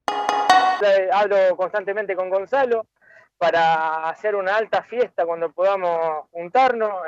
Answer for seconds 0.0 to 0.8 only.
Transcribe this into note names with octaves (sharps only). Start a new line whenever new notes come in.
G#4
G#4
F#4